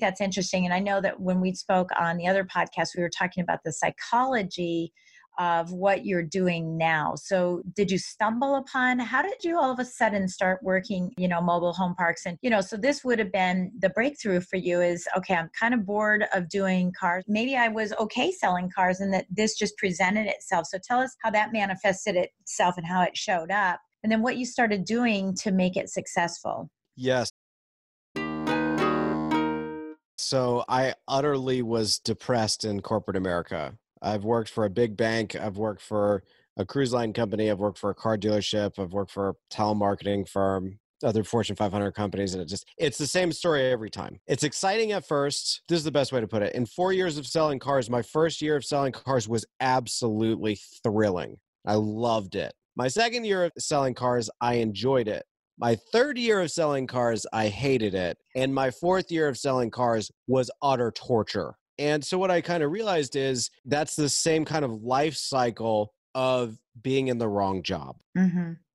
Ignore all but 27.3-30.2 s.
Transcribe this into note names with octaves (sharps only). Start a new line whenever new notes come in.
D#2 G4
D#4 B4 G#5
G3 F#4 G#4
D#4 A#4